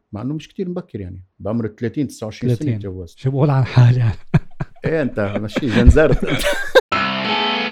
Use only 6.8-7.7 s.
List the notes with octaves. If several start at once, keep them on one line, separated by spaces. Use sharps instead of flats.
C2 E6
A3 B3 G#4 A4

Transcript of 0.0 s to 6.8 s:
مع إنه مش كتير مبكر يعني بعمر 30 29 سنة تجوزت شو بقول عن حالي يعني؟ إيه أنت ماشي جنزرت.